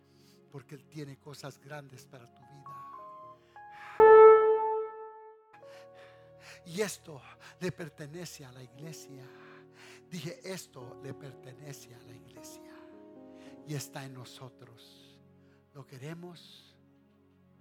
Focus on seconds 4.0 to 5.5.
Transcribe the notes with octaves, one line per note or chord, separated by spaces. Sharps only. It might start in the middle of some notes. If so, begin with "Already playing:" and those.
Already playing: A4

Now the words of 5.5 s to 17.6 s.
Y esto le pertenece a la iglesia. Dije, esto le pertenece a la iglesia. Y está en nosotros. Lo queremos.